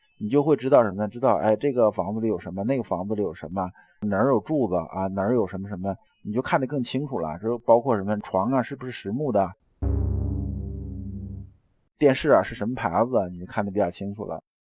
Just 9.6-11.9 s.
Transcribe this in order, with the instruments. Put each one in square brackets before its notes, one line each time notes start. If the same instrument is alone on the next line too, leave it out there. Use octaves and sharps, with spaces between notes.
[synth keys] C#2 G2